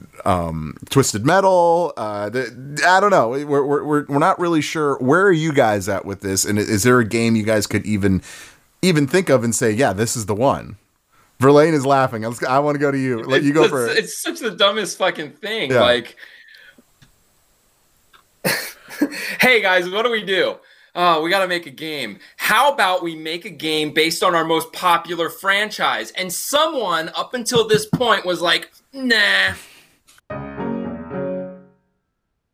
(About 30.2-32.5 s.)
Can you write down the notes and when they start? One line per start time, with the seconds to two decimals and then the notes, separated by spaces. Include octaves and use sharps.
30.30 C#2 D#5
30.57 C#3 F#3 A#3
30.84 E2
31.10 C#3 F#3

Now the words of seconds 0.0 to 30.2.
um, Twisted Metal. Uh, the, I don't know. We're, we're, we're, we're not really sure. Where are you guys at with this? And is there a game you guys could even even think of and say, yeah, this is the one? Verlaine is laughing. Let's, I want to go to you. Let you go it's, first. It's such the dumbest fucking thing. Yeah. Like, hey guys, what do we do? oh, we got to make a game. How about we make a game based on our most popular franchise? And someone up until this point was like, nah,